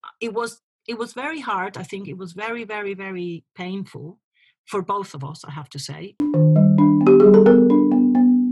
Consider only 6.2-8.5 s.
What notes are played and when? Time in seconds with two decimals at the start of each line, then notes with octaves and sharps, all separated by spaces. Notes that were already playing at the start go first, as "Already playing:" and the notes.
Already playing: D4
6.34 D#3
6.56 G3
6.78 D4
7.01 B3
7.07 G4
7.20 G3 G#4
7.34 A4
7.46 B3 A#4
7.70 D4
7.92 B3
8.15 B3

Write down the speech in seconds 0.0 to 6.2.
It was it was very hard. I think it was very, very, very painful for both of us, I have to say.